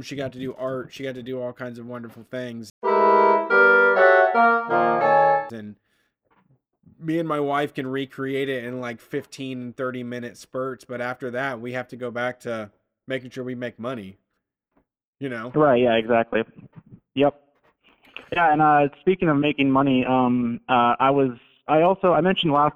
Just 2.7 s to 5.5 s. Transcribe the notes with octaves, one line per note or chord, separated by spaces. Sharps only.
G#3 A3 E4 G4 A#4 B4
G3 B3 G4 A#4 B4 D5
F#4 G4 A4 C#5 E5 F#5
A#3 A#4
A#2 D#3 F3 A#3
A#2 D#3 A4 C#5 G#5